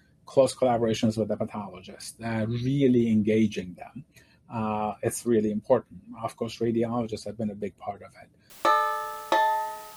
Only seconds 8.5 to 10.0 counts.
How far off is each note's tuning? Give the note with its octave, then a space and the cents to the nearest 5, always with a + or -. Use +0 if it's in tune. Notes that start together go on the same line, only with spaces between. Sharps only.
A4 -20 D5 +40
G#4 +35 D#5 +25 A5 +0